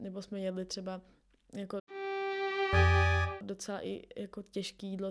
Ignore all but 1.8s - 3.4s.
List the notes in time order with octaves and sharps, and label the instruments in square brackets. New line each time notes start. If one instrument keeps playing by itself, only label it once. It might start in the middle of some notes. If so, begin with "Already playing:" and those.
[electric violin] G4
[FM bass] F2 [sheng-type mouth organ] D5 G#5 D#6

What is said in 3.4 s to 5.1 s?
docela i jako těžký jídlo